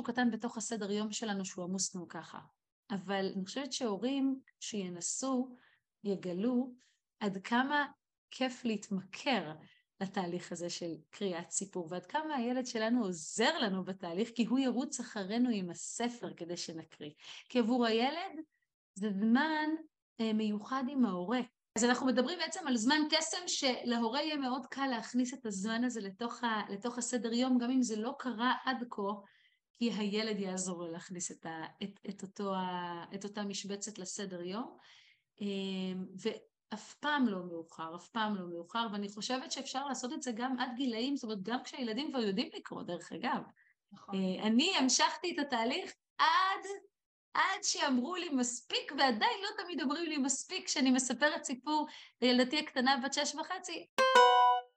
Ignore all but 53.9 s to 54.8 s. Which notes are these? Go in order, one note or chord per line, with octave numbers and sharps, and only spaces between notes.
C5
B4 F#5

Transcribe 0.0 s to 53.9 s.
קטן בתוך הסדר יום שלנו שהוא עמוס לנו ככה. אבל אני חושבת שהורים שינסו, יגלו עד כמה כיף להתמכר לתהליך הזה של קריאת סיפור, ועד כמה הילד שלנו עוזר לנו בתהליך, כי הוא ירוץ אחרינו עם הספר כדי שנקריא. כי עבור הילד זה זמן אה, מיוחד עם ההורה. אז אנחנו מדברים בעצם על זמן קסם שלהורה יהיה מאוד קל להכניס את הזמן הזה לתוך, ה, לתוך הסדר יום, גם אם זה לא קרה עד כה, כי הילד יעזור לו להכניס את, ה, את, את, אותו, את אותה משבצת לסדר יום. אמ, אף פעם לא מאוחר, אף פעם לא מאוחר, ואני חושבת שאפשר לעשות את זה גם עד גילאים, זאת אומרת, גם כשהילדים כבר יודעים לקרוא, דרך אגב. נכון. אה, אני המשכתי את התהליך עד, עד שאמרו לי מספיק, ועדיין לא תמיד אומרים לי מספיק, כשאני מספרת סיפור לילדתי הקטנה בת שש וחצי,